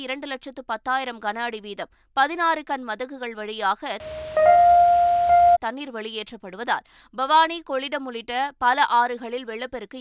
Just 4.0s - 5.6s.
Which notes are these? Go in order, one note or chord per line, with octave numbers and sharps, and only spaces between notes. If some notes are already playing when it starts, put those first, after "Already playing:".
Already playing: D#5
D#5
F5
F5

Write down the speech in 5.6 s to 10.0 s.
தண்ணீர் வெளியேற்றப்படுவதால் பவானி கொள்ளிடம் உள்ளிட்ட பல ஆறுகளில் வெள்ளப்பெருக்கு